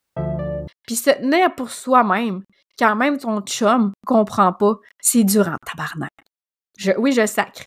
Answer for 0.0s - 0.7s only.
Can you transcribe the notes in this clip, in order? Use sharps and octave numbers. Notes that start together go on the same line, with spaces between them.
D2 D3 F3 E5
D5